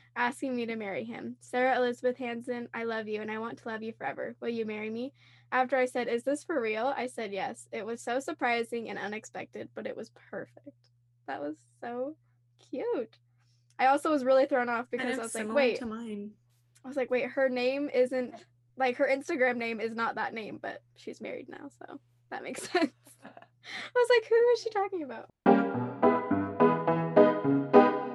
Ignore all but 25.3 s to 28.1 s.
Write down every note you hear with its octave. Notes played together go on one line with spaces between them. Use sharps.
G3 A#3 C#4 G4
B2
G#3 B3 E4 G4
G2
E3 G#3 B3
E3
G#3 B3 D#4
C#3
G#3 B3 D#4 G4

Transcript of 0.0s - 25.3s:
asking me to marry him. Sarah Elizabeth Hansen, I love you and I want to love you forever. Will you marry me? After I said, Is this for real? I said yes. It was so surprising and unexpected, but it was perfect. That was so cute. I also was really thrown off because Kind I was like, wait, to mine. I was like, wait, her name isn't like her Instagram name is not that name, but she's married now, so that makes sense. I was like, who is she talking about?